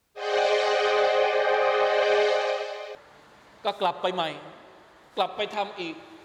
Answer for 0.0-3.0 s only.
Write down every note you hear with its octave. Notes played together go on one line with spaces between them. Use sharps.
G#4 C5 D5 D#5 F#5 G5